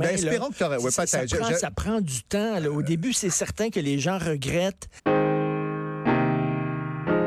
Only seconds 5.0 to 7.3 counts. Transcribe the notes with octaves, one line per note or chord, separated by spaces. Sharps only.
D#3 G#3 C4
C3 D#3 A#3
F3 G#3 D#4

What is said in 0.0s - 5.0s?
Ben, espérons que ouais, ça, ça, prend, ça, prend, du temps. Au début, c'est certain que les gens regrettent